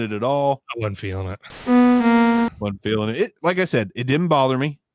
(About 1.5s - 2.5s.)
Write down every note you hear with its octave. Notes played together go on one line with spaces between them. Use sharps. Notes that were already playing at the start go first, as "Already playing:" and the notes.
B3
A#3